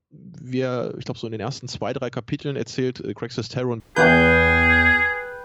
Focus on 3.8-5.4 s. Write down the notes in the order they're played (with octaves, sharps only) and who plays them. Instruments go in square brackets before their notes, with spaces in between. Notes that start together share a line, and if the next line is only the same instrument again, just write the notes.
[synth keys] E2 G6 [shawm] G#4 [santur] B4 G5